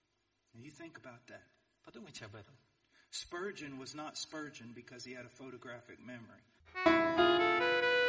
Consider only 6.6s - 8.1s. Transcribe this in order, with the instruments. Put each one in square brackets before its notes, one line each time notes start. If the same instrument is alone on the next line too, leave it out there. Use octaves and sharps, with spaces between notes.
[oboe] F#4
[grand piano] E4
[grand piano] F4 [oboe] G#4
[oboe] A4
B4
B4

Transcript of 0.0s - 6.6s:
And you think about that. Подумайте об этом. Spurgeon was not Spurgeon because he had a photographic memory.